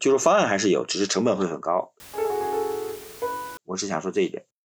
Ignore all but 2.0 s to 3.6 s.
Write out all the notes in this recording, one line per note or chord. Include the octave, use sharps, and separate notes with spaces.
G#4
A4
G#4
F#4
G#4
A4
B4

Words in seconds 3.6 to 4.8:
我是想说这一点。